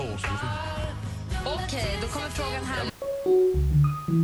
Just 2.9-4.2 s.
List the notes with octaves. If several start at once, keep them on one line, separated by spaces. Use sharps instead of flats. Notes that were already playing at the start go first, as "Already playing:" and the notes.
C#5
F#4
C#2
D3
D#6
E3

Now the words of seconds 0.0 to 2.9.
Okej, då kommer frågan här nu.